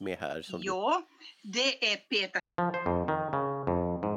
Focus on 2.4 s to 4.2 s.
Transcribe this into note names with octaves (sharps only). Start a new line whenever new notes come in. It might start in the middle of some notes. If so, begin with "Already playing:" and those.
F3
C5
F2
D#3
C#3
F2
G#2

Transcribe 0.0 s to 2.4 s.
med här? Som ja, det är Peter